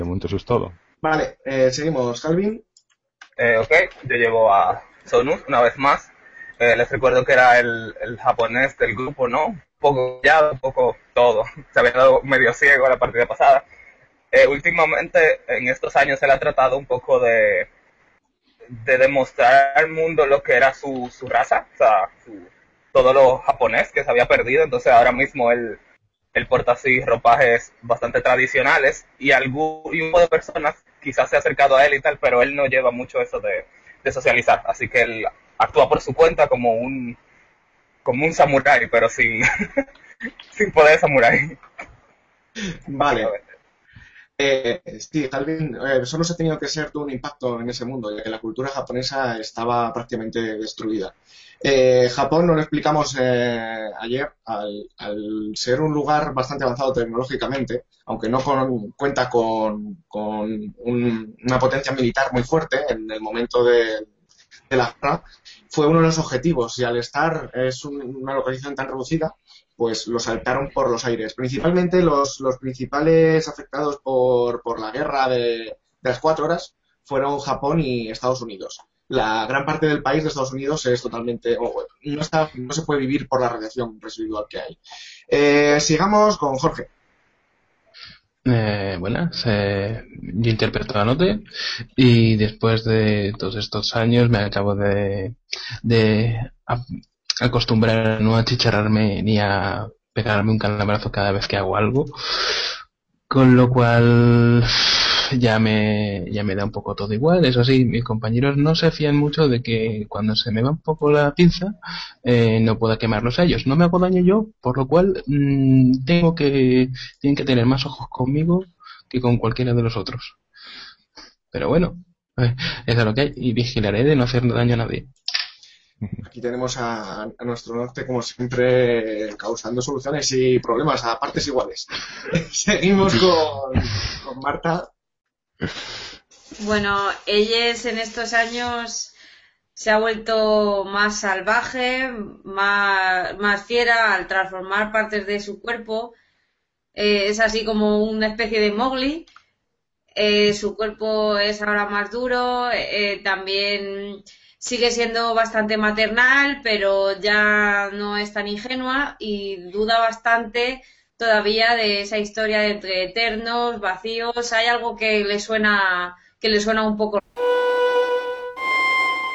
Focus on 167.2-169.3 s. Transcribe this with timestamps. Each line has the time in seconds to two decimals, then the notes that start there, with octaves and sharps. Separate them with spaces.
167.40 B4
168.60 C6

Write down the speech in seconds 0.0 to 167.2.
momento eso es todo. Vale, eh, seguimos. Calvin. Eh, ok, yo llevo a Sonus una vez más. Eh, les recuerdo que era el, el japonés del grupo, ¿no? Un poco ya, un poco todo. Se había dado medio ciego la partida pasada. Eh, últimamente, en estos años, él ha tratado un poco de, de demostrar al mundo lo que era su, su raza, o sea, su- todo lo japonés que se había perdido. Entonces, ahora mismo él, él porta así ropajes bastante tradicionales y algún y un grupo de personas quizás se ha acercado a él y tal, pero él no lleva mucho eso de, de socializar. Así que él actúa por su cuenta como un como un samurái, pero sin, sin poder samurái. Vale. Eh, sí, Calvin, eh, solo se ha tenido que ser un impacto en ese mundo, ya que la cultura japonesa estaba prácticamente destruida. Eh, Japón, no lo explicamos eh, ayer, al, al ser un lugar bastante avanzado tecnológicamente, aunque no con- cuenta con, un- una potencia militar muy fuerte en el momento de, de la guerra, fue uno de los objetivos y al estar es un- una localización tan reducida, pues lo saltaron por los aires. Principalmente los, los principales afectados por, por la guerra de, las cuatro horas fueron Japón y Estados Unidos. La gran parte del país de Estados Unidos es totalmente, no está, no se puede vivir por la radiación residual que hay. Eh, sigamos con Jorge. Eh, buenas, eh, yo interpreto a Note y después de todos estos años me acabo de a- acostumbrar a no achicharrarme ni a pegarme un calabrazo cada vez que hago algo, con lo cual ya me, ya me da un poco todo igual. Eso sí, mis compañeros no se fían mucho de que cuando se me va un poco la pinza, eh, no pueda quemarlos a ellos. No me hago daño yo, por lo cual mm, tengo que, tienen que tener más ojos conmigo que con cualquiera de los otros. Pero bueno, eh, eso es lo que hay y vigilaré de no hacer daño a nadie. Aquí tenemos a, a nuestro norte, como siempre, causando soluciones y problemas a partes iguales. Seguimos con, con Marta. Bueno, Elles en estos años se ha vuelto más salvaje, más, más fiera al transformar partes de su cuerpo. Eh, es así como una especie de Mowgli. Eh, su cuerpo es ahora más duro, eh, también sigue siendo bastante maternal, pero ya no es tan ingenua y duda bastante todavía de esa historia de entre eternos, vacíos. Hay algo que le suena, que le suena un poco